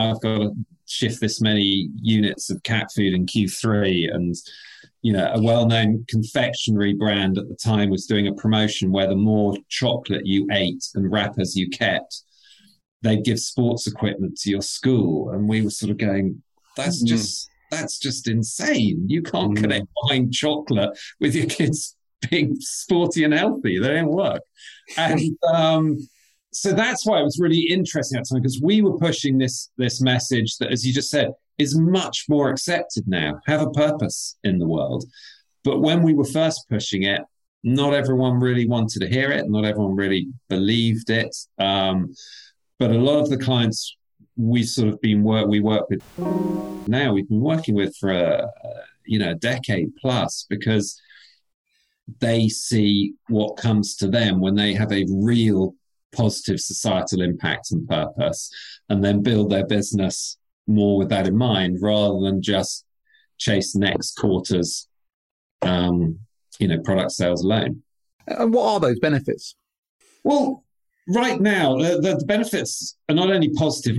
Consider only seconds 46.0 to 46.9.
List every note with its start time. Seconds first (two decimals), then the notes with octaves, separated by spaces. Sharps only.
46.18 F3
46.22 F#4
46.25 D#4
46.29 G3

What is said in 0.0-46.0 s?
I've got to shift this many units of cat food in Q3. And, you know, a well known confectionery brand at the time was doing a promotion where the more chocolate you ate and wrappers you kept, they'd give sports equipment to your school. And we were sort of going, that's mm. just that's just insane. You can't mm. connect buying chocolate with your kids being sporty and healthy. They don't work. And um, so that's why it was really interesting at time because we were pushing this this message that, as you just said, is much more accepted now. Have a purpose in the world. But when we were first pushing it, Not everyone really wanted to hear it. Not everyone really believed it. Um, but a lot of the clients we sort of been work we work with